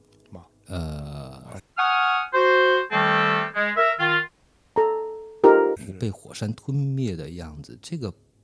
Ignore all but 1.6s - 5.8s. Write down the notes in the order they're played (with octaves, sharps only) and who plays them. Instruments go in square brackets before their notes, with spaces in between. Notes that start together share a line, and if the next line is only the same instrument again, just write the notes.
[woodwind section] F#5 G#5 C#6 D#6 F6
F#4 C5
D#3 G3 A3 C4 G4 A4
G#3
A#4 E5
D#3 F4
[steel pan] A4 A#5
D#4 F4 G4 A4 A#4 C5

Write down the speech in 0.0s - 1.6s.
吗？呃，